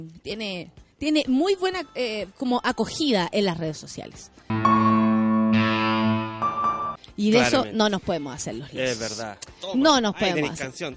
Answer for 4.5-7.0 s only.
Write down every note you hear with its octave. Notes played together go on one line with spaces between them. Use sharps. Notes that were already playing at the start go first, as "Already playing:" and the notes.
Already playing: A2
C#6
A2
D6
D6